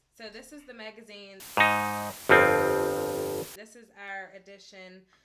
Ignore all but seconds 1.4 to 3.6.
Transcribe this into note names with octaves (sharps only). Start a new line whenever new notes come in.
G#2 D#4
G1 F2 F3 C4